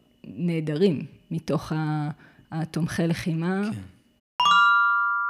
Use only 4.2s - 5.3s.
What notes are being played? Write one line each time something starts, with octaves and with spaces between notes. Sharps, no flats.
B5
D6
F6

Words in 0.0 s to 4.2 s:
נהדרים מתוך התומכי לחימה, כן.